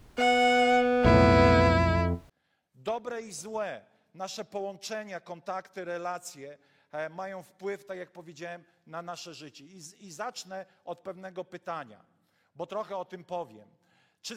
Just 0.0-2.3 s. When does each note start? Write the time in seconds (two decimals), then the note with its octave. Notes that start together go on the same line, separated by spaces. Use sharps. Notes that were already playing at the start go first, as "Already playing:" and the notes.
0.18 B3 F#5
1.04 B1 F2 A2 E4